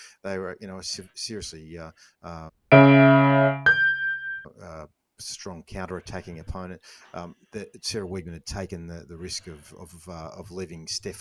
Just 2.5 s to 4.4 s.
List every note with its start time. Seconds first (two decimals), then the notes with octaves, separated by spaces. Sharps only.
2.72 C#3 E5 D7
3.66 G6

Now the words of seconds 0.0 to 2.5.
they were you know seriously